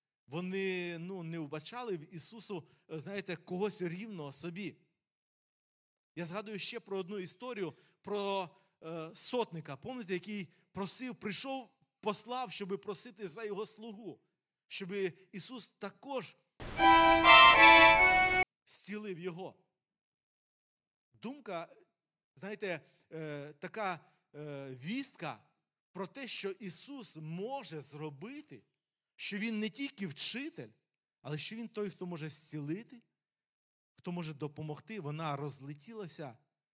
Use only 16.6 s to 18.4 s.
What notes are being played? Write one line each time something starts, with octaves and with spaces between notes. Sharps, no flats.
E4 G5
E5 F5 A#5 C6 D6 E6
E4 C#5 E5 A5 C#6 D7
F#4 C#7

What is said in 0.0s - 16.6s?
вони ну, не вбачали в Ісусу, е, знаєте, когось рівного собі. Я згадую ще про одну історію про е, сотника, пам'ятаєте, який просив, прийшов, послав, щоб просити за його слугу, щоб Ісус також